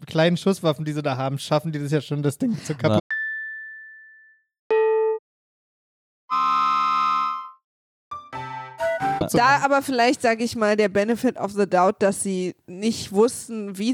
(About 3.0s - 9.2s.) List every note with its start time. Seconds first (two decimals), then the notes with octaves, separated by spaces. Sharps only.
3.11 A6
4.71 A4
6.32 C6 D#6 E6
8.11 D6
8.33 C3 A5
8.80 E5 A#5 F#6
9.00 C#2 D3 G4 G5